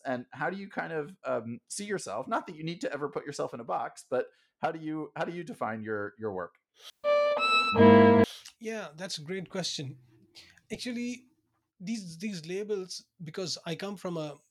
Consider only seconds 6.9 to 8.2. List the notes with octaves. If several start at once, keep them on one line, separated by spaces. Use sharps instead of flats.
D5
E6
G#2 A#3 E4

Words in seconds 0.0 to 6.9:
And how do you kind of um, see yourself? Not that you need to ever put yourself in a box, but how do you how do you define your your work?